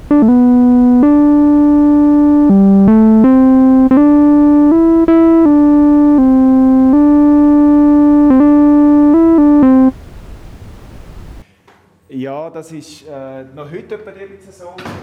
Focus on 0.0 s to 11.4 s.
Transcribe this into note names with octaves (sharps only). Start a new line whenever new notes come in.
D4
A3
B3
D4
G3
A3
C4
C4
D4
E4
E4
D4
C4
D4
C4
D4
E4
D4
C4